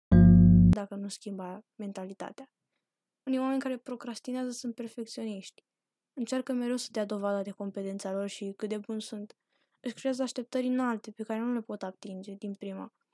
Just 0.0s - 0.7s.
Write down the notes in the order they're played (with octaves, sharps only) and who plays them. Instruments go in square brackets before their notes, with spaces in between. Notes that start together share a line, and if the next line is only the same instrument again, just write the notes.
[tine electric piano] G1 G2 F3 A#3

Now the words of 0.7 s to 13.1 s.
dacă nu schimba mentalitatea. Unii oameni care procrastinează sunt perfecționiști. Încearcă mereu să dea dovadă de competența lor și cât de bun sunt. Își creează așteptări înalte pe care nu le pot atinge din prima.